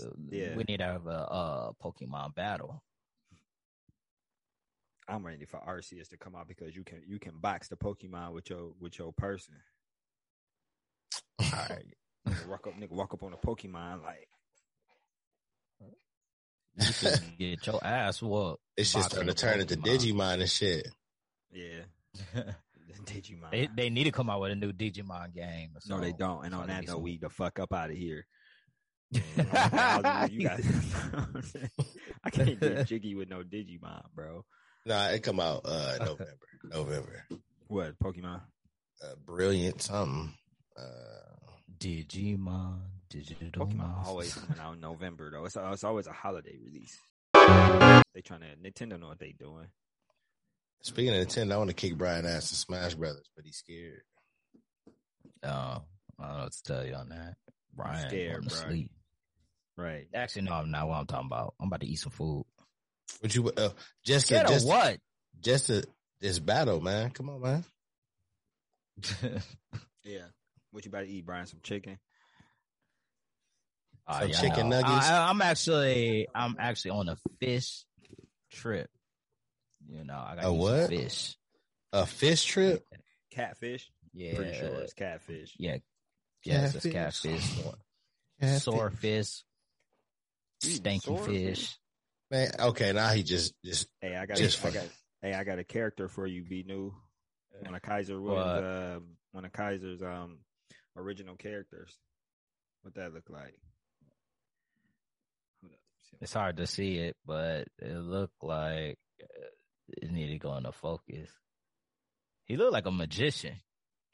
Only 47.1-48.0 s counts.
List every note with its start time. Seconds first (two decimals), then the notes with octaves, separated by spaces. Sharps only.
47.34 E4 G4 G#4 B4 C#5 D5
47.47 F#2
47.81 B2 D4 G#4 C5 F6